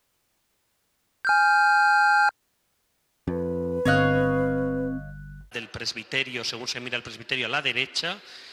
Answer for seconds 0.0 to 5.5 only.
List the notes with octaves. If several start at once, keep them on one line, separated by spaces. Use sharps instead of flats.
G#5 F6 G6
F2 B4
G1 C4 C#5 D#5 F5 F#6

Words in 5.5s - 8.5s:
del presbiterio, según se mira el presbiterio a la derecha,